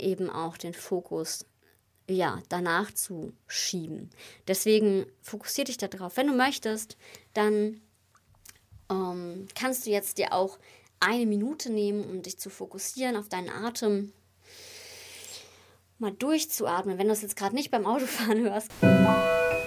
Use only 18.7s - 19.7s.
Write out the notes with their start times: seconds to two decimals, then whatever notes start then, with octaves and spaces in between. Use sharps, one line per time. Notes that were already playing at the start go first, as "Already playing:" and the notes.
18.82 G2 C3 F#3 B4 E5
19.05 A5 C#6
19.51 D#7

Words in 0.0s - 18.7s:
eben auch den Fokus ja, danach zu schieben. Deswegen fokussier dich darauf. Wenn du möchtest, dann ähm, kannst du jetzt dir auch eine Minute nehmen, um dich zu fokussieren auf deinen Atem. Mal durchzuatmen. Wenn du es jetzt gerade nicht beim Autofahren hörst,